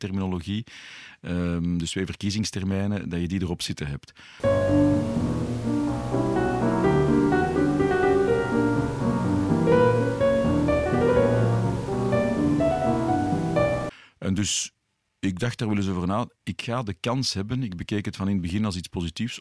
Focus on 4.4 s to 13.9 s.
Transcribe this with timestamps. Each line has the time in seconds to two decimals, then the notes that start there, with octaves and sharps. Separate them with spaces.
4.44 G1 C#5
4.68 G2 D3
4.92 F#1
5.16 E2 B2
5.40 A#2
5.64 A#3 D4
5.87 B1
6.11 B2 G3 C#4 E4
6.36 B1 F#4
6.60 B2 F#3 A#3 E4
6.84 D2 G4
7.08 D3 G3 A#3
7.32 E2 F#4
7.55 D3 G3 C#4 G4
7.80 F#2 G4
7.91 F#4
8.03 C#3 G3 G4
8.28 B1 A#4
8.52 A#2 A#3 D4
8.76 C#2
9.00 B2 F#3 A#3
9.24 G2
9.48 E3 G3 A#3
9.67 A#4
9.72 A#2 B4
9.96 A#3 C#4
10.20 F#1 C#5
10.44 E2 B2 A#3 D4
10.68 E1 D5
10.86 F#4
10.92 E2 B2 G3 B3 G4
11.01 A#4
11.08 B4
11.16 A#1 C#5
11.40 A#2 F#3 A#3
11.64 C#2
11.88 B2 G3
12.12 F#1 D5
12.36 E2 D3
12.60 C#2 E5
12.71 F#5
12.82 B2 A#3 E4 E5
13.08 G2 F#5
13.32 E3 G3
13.56 B1 D5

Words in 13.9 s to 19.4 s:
En dus ik dacht daar wel eens over na. Ik ga de kans hebben, ik bekeek het van in het begin als iets positiefs,